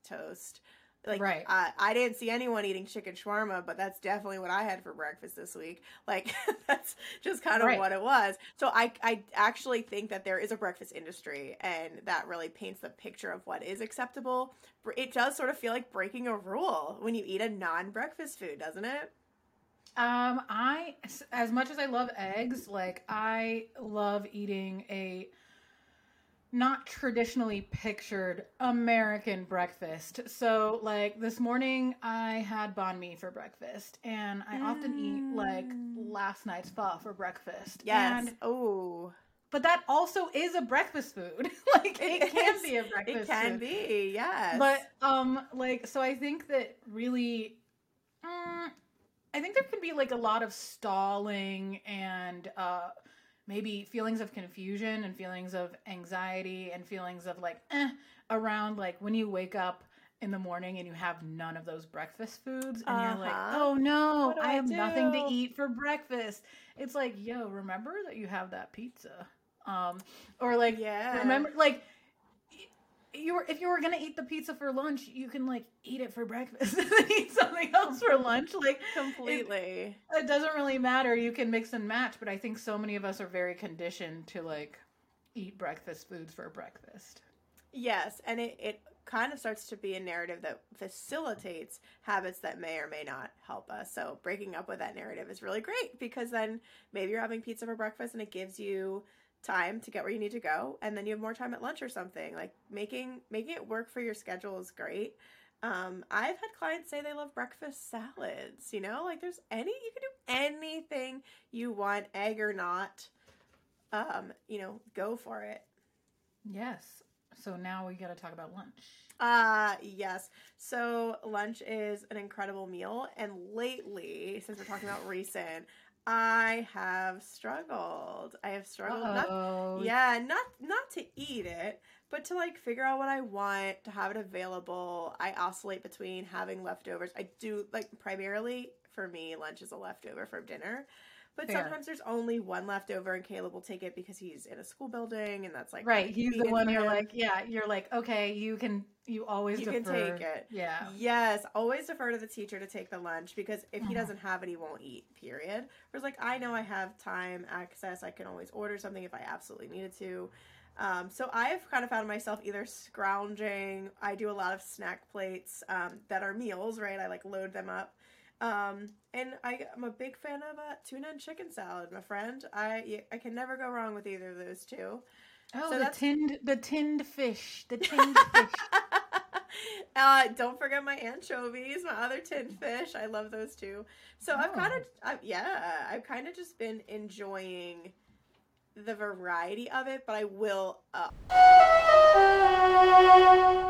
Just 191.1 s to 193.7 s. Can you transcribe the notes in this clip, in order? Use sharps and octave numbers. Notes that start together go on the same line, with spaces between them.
F#5
E5
D#5
G4
F#4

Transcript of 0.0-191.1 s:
toast. Like Right. uh, I didn't see anyone eating chicken shawarma, but that's definitely what I had for breakfast this week. Like that's just kind of Right. what it was. So I I actually think that there is a breakfast industry, and that really paints the picture of what is acceptable. It does sort of feel like breaking a rule when you eat a non-breakfast food, doesn't it? Um, I as much as I love eggs, like I love eating a not traditionally pictured American breakfast. So, like this morning, I had banh mi for breakfast, and I often eat like Mm. last night's pho for breakfast. Yes. And oh. but that also is a breakfast food. like it, it can be a breakfast. It can food. be, yes. But um, like so, I think that really, um, I think there can be like a lot of stalling and uh, maybe feelings of confusion and feelings of anxiety and feelings of like eh, around like when you wake up in the morning and you have none of those breakfast foods and uh-huh. you're like, uh-huh. oh no, I, I have do? nothing to eat for breakfast. It's like, yo, remember that you have that pizza. Um, or like, yeah, remember, like, you were if you were gonna eat the pizza for lunch, you can like eat it for breakfast and eat something else for lunch. Like completely, it, it doesn't really matter. You can mix and match. But I think so many of us are very conditioned to like eat breakfast foods for breakfast. Yes, and it it kind of starts to be a narrative that facilitates habits that may or may not help us. So breaking up with that narrative is really great because then maybe you're having pizza for breakfast and it gives you time to get where you need to go and then you have more time at lunch or something. Like making making it work for your schedule is great. Um, i've had clients say they love breakfast salads you know? Like there's any you can do anything you want egg or not. Um, you know go for it. Yes. So now we got to talk about lunch. Uh yes. So lunch is an incredible meal and lately since we're talking about recent I have struggled. I have struggled. Not, oh. yeah, not not to eat it, but to like figure out what I want, to have it available. I oscillate between having leftovers. I do like primarily for me, lunch is a leftover from dinner. But Fair. sometimes there's only one left over, and Caleb will take it because he's in a school building, and that's like right. He's the one you're like, yeah, you're like, okay, you can, you always you defer. can take it. Yeah. Yes, always defer to the teacher to take the lunch because if he mm-hmm. doesn't have it, he won't eat. Period. Whereas like I know I have time access, I can always order something if I absolutely needed to. Um, so I've kind of found myself either scrounging. I do a lot of snack plates um, that are meals, right? I like load them up um, and I, am a big fan of uh, tuna and chicken salad, my friend. I I can never go wrong with either of those two. Oh, so the tinned the tinned fish, the tinned fish. uh, don't forget my anchovies, my other tinned fish. I love those too. So oh. I've kind of, yeah, I've kind of just been enjoying the variety of it, but I will uh,